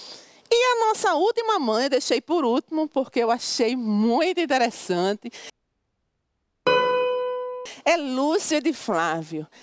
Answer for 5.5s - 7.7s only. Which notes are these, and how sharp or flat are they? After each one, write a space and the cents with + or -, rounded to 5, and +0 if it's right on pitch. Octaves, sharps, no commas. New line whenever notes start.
B4 +20